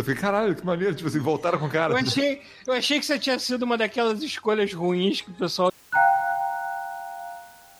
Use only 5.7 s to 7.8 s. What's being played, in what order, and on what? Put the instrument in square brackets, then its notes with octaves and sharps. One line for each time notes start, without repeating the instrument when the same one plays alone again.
[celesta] F5 G5 A#5 F#6